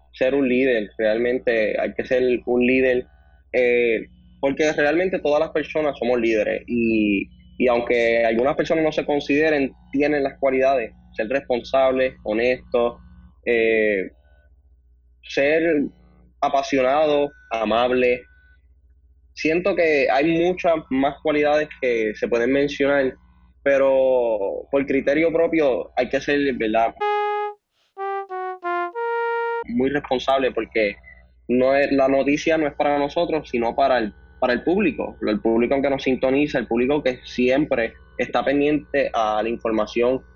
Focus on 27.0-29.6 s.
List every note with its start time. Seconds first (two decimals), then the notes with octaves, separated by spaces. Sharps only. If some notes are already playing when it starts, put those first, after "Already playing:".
Already playing: G#4
27.98 G4
28.30 F#4
28.64 F4
28.96 A#4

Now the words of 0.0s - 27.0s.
ser un líder, realmente hay que ser un líder. Eh, porque realmente todas las personas somos líderes y, aunque algunas personas no se consideren, tienen las cualidades, ser responsables, honestos, eh, ser apasionados, amables. Siento que hay muchas más cualidades que se pueden mencionar, pero por criterio propio hay que ser ¿verdad?